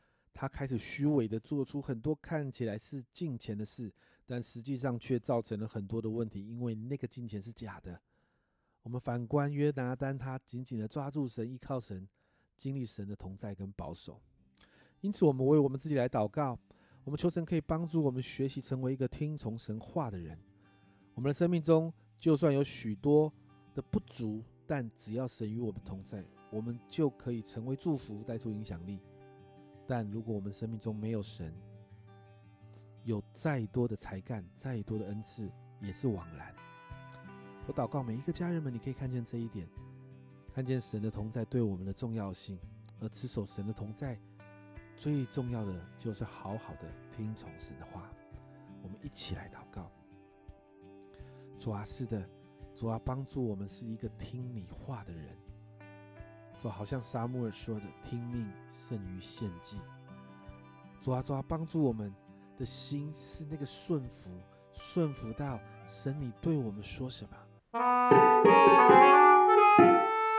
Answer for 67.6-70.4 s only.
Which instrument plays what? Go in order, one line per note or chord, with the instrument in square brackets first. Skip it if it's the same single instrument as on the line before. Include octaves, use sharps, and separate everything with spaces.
[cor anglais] A#3
B3
[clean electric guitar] G4 A4
[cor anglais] C#4 [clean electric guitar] G#4 A#4
[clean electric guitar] G4 A4
[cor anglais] B3
[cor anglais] C4 [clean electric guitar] F#4 G#4
[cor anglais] C#4
D4
A4
G#4
[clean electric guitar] F4 G4 [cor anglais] A4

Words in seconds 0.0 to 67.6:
他开始虚伪的做出很多看起来是金钱的事，但实际上却造成了很多的问题，因为那个金钱是假的。我们反观约拿丹，他紧紧的抓住神，依靠神，经历神的同在跟保守。因此，我们为我们自己来祷告，我们求神可以帮助我们学习成为一个听从神话的人。我们的生命中就算有许多的不足，但只要神与我们同在，我们就可以成为祝福，带出影响力。但如果我们生命中没有神，有再多的才干、再多的恩赐，也是枉然。我祷告每一个家人们，你可以看见这一点，看见神的同在对我们的重要性。而持守神的同在，最重要的就是好好的听从神的话。我们一起来祷告：主啊，是的，主啊，帮助我们是一个听你话的人。主好像沙漠尔说的：“听命胜于献祭。”主啊，主啊，帮助我们的心是那个顺服，顺服到神你对我们说什么，